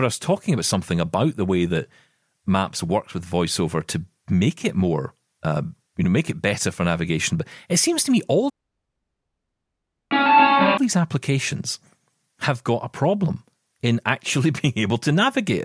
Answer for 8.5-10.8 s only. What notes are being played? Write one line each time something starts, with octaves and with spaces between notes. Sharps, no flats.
C#4
A5
C#4
G3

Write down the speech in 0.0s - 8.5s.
us talking about something about the way that Maps works with voiceover to make it more, uh, you know, make it better for navigation. But it seems to me all